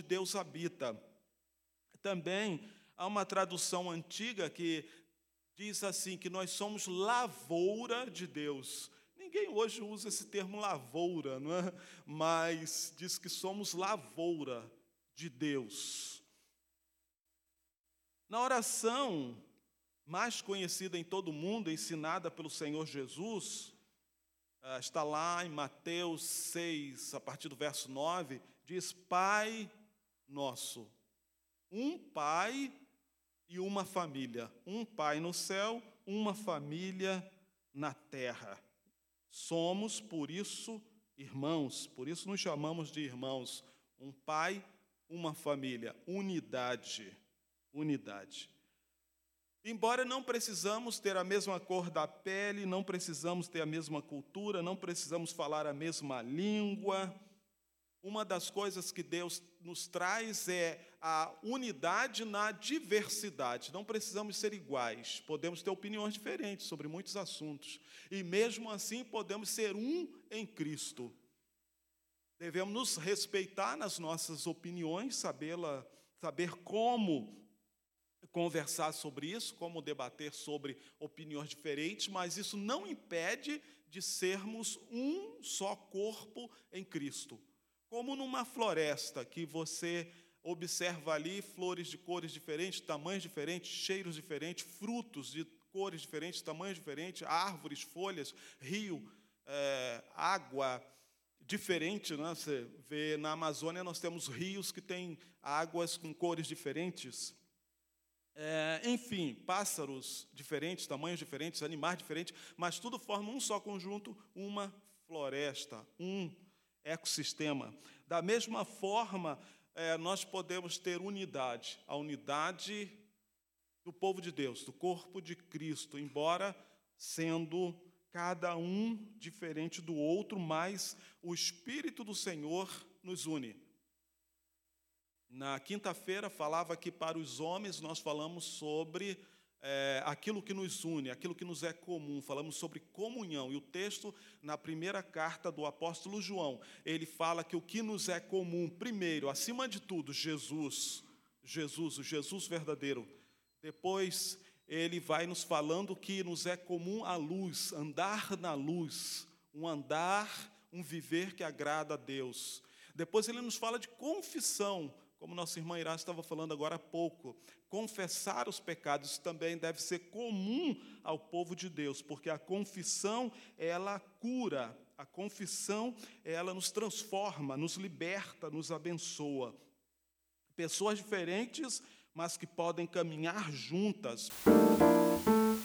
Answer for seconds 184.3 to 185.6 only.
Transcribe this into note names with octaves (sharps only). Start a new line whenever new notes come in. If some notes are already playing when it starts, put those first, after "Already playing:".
E3 G3 A3 A#3 D4 D#4
F3 A#3 D4 E4 F4
A3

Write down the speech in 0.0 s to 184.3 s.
Deus habita. Também há uma tradução antiga que diz assim: que nós somos lavoura de Deus. Ninguém hoje usa esse termo lavoura, não é? mas diz que somos lavoura de Deus. Na oração, mais conhecida em todo o mundo, ensinada pelo Senhor Jesus, ah, está lá em Mateus 6, a partir do verso 9, diz: Pai nosso. Um pai e uma família. Um pai no céu, uma família na terra. Somos, por isso, irmãos, por isso nos chamamos de irmãos. Um pai, uma família, unidade. Unidade. Embora não precisamos ter a mesma cor da pele, não precisamos ter a mesma cultura, não precisamos falar a mesma língua, uma das coisas que Deus nos traz é a unidade na diversidade. Não precisamos ser iguais, podemos ter opiniões diferentes sobre muitos assuntos, e mesmo assim podemos ser um em Cristo. Devemos nos respeitar nas nossas opiniões, sabê-la, saber como conversar sobre isso, como debater sobre opiniões diferentes, mas isso não impede de sermos um só corpo em Cristo. Como numa floresta que você observa ali flores de cores diferentes, tamanhos diferentes, cheiros diferentes, frutos de cores diferentes, tamanhos diferentes, árvores, folhas, rio, é, água diferente. Né? Você vê na Amazônia nós temos rios que têm águas com cores diferentes. É, enfim, pássaros diferentes, tamanhos diferentes, animais diferentes, mas tudo forma um só conjunto, uma floresta, um ecossistema. Da mesma forma, é, nós podemos ter unidade, a unidade do povo de Deus, do corpo de Cristo, embora sendo cada um diferente do outro, mas o Espírito do Senhor nos une. Na quinta-feira falava que para os homens nós falamos sobre é, aquilo que nos une, aquilo que nos é comum, falamos sobre comunhão. E o texto, na primeira carta do apóstolo João, ele fala que o que nos é comum, primeiro, acima de tudo, Jesus, Jesus, o Jesus verdadeiro. Depois, ele vai nos falando que nos é comum a luz, andar na luz, um andar, um viver que agrada a Deus. Depois, ele nos fala de confissão, como nossa irmã Irá estava falando agora há pouco, confessar os pecados também deve ser comum ao povo de Deus, porque a confissão, ela cura, a confissão, ela nos transforma, nos liberta, nos abençoa. Pessoas diferentes, mas que podem caminhar juntas,